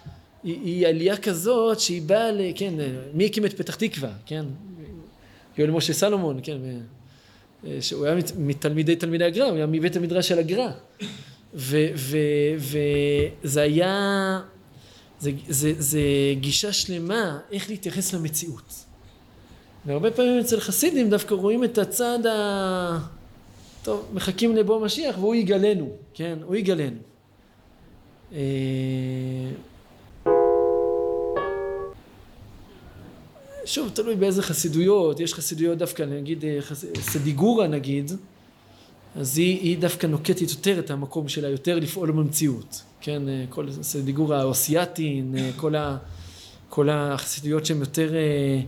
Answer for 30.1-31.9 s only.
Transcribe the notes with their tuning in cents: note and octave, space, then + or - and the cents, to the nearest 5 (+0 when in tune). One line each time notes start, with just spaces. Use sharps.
F4 +0 G#4 -5 B4 +0
G4 +0 A#4 +0 C#5 +30